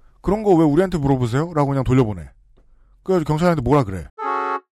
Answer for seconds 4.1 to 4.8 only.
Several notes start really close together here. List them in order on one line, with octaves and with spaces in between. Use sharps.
A4 G#4 C#4 F#4